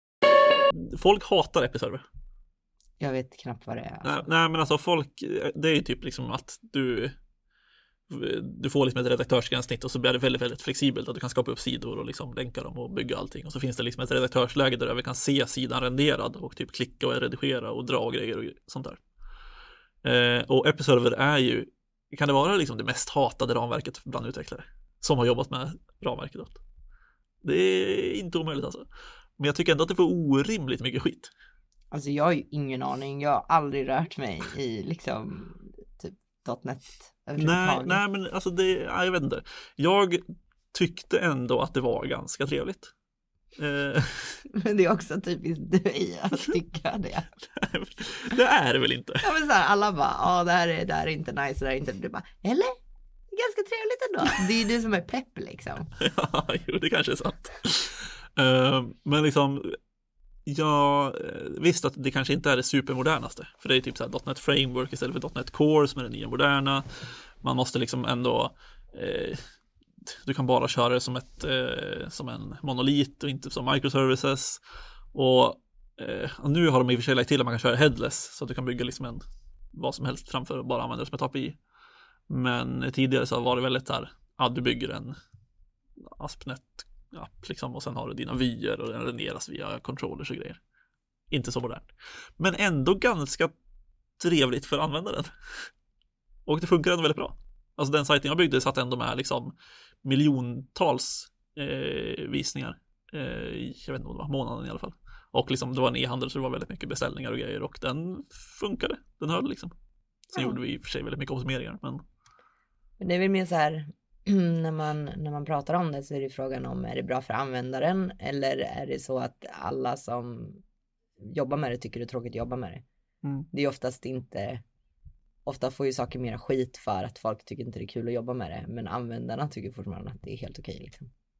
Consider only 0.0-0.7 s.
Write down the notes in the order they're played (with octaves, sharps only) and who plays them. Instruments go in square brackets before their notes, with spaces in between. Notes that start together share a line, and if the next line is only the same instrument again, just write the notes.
[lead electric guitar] C#5 [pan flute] D5
[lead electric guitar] C#5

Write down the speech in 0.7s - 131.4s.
folk hatar Episerver. Jag vet knappt vad det är. Alltså. nej men alltså folk, det är ju typ liksom att du du får liksom ett redaktörsgränssnitt och så blir det väldigt, väldigt flexibelt att du kan skapa upp sidor och liksom länka dem och bygga allting och så finns det liksom ett redaktörsläge där vi kan se sidan renderad och typ klicka och redigera och dra och grejer och sånt där. Eh, och Episerver är ju, kan det vara liksom det mest hatade ramverket bland utvecklare som har jobbat med ramverket. Då. Det är inte omöjligt alltså. Men jag tycker ändå att det får orimligt mycket skit. Alltså jag har ju ingen aning, jag har aldrig rört mig i liksom typ .NET Nej, nej, men alltså det, nej, jag vet inte. Jag tyckte ändå att det var ganska trevligt. Eh, Men det är också typiskt dig att tycka det. det är det väl inte? Ja men så här, alla bara, ja det här är, det här är inte nice, det här är inte, du bara, eller? Ganska trevligt ändå. Det är ju du som är pepp liksom. Ja, jo, det kanske är sant. Eh, men liksom, jag eh, visste att det kanske inte är det supermodernaste. För det är typ så här .NET Framework istället för .NET Core som är det nya moderna. Man måste liksom ändå eh, du kan bara köra det som, ett, eh, som en monolit och inte som microservices. Och, eh, och nu har de i och för sig lagt till att man kan köra headless så att du kan bygga liksom en, vad som helst framför att bara använda det som ett API. Men tidigare så var det väldigt här, ja du bygger en Aspnet AspNet-app liksom och sen har du dina vyer och den renderas via controllers och grejer. Inte så modernt. Men ändå ganska trevligt för användaren. Och det funkar ändå väldigt bra. Alltså den sajten jag byggde satt ändå med liksom miljontals eh, visningar. Eh, jag vet inte vad det var, månaden i alla fall. Och liksom det var en e-handel så det var väldigt mycket beställningar och grejer och den funkade. Den höll liksom. Sen Ja. gjorde vi i och för sig väldigt mycket optimeringar men Men det är väl mer så här, när man, när man pratar om det så är det frågan om, är det bra för användaren? Eller är det så att alla som jobbar med det tycker det är tråkigt att jobba med det? mm. Det är oftast inte, ofta får ju saker mer skit för att folk tycker inte det är kul att jobba med det. Men användarna tycker fortfarande att det är helt okej liksom.